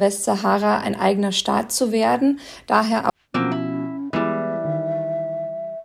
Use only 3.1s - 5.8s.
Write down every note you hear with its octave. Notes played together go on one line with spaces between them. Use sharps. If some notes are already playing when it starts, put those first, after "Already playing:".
B2 F3 F#3 A#3 C4 C#4
E4
E3 G3 G#3 B3 E4 E5
D#3